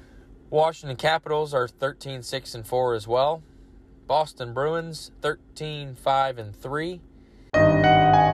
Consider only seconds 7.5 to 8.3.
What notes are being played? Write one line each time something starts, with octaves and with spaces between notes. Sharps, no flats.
G#1 G2 D#3 G3 D#5
F#5
G#5